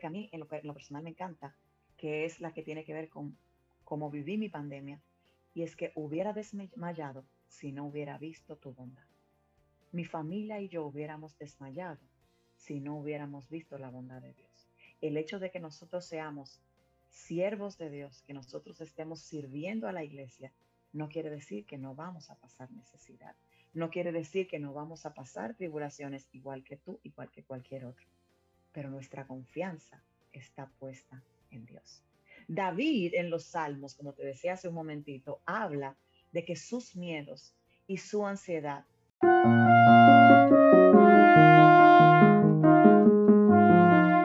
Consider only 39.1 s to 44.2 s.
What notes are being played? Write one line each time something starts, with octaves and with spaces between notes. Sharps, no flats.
F4 F#5
A#2
A#2 F5
A#2
C#4
C#4
C#4 D#5
F#3
G#3 F4
D#4
D#3
D#4
D#4
D#3
G#3
D#3
D#4 F4
G#3
G#3
G#3
G#2 F4
F3
D#4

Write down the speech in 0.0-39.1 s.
que a mí en lo, personal me encanta, que es la que tiene que ver con cómo viví mi pandemia, y es que hubiera desmayado si no hubiera visto tu bondad. Mi familia y yo hubiéramos desmayado si no hubiéramos visto la bondad de Dios. El hecho de que nosotros seamos siervos de Dios, que nosotros estemos sirviendo a la iglesia, no quiere decir que no vamos a pasar necesidad. No quiere decir que no vamos a pasar tribulaciones igual que tú, igual que cualquier otro pero nuestra confianza está puesta en Dios. David en los Salmos, como te decía hace un momentito, habla de que sus miedos y su ansiedad